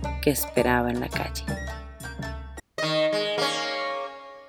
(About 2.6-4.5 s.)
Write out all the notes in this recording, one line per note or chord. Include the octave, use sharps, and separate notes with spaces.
D#3 D#5
G#3
A#3 C#4